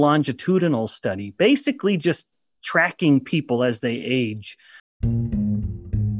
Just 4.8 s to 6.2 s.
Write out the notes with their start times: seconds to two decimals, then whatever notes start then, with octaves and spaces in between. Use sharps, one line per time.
5.03 A#2
5.32 G#2
5.63 F2
5.93 G#2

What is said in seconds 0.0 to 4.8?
Longitudinal Study, basically just tracking people as they age